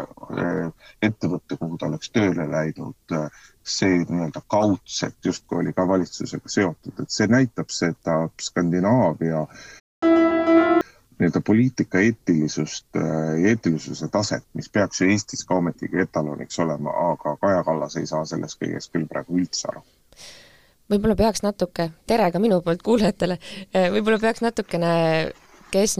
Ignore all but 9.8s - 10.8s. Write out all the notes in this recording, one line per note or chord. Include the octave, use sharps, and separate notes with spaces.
E4
E4
E4
E4
F4
E4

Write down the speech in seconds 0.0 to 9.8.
äh, ettevõte, kuhu ta oleks tööle läinud, äh, see nii-öelda kaudselt justkui oli ka valitsusega seotud, et see näitab seda Skandinaavia